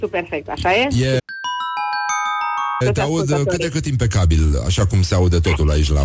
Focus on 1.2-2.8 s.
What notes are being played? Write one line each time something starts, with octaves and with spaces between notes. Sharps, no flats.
G6
B5
E6
G#5
G6
D#6 C#7
D#6
A#5
C#6